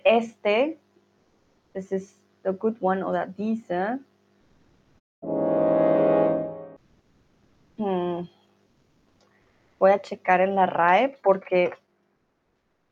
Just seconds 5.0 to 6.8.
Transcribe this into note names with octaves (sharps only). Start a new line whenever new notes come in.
D#2 G#2 E3 G#3 C#4 D#5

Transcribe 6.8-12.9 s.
Hmm, voy a checar en la RAE porque.